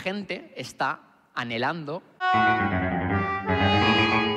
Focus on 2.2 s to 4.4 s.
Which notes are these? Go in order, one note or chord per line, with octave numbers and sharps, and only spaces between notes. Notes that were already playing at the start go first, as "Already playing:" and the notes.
Already playing: F#4
A2
A2
G2
F#2
F#2
F2
F#2
G2 G4
F#2 G#4
G2
G#2
A#2
A2
A2
A2